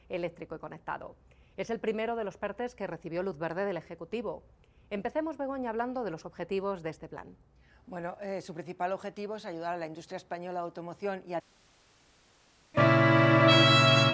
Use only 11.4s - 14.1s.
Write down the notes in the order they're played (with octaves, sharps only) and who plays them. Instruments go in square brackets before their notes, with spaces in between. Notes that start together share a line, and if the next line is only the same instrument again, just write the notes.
[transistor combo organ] A#2 C#3 [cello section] E4 [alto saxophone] D5
[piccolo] E5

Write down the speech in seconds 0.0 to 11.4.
eléctrico y conectado. Es el primero de los PERTES que recibió luz verde del Ejecutivo. Empecemos, Begoña, hablando de los objetivos de este plan. Bueno, eh, su principal objetivo es ayudar a la industria española de automoción y a